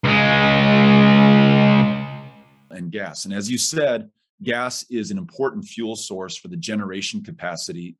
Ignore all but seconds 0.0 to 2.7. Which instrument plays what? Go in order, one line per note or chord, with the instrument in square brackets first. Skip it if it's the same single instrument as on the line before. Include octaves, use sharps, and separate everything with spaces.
[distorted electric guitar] C#2 G#3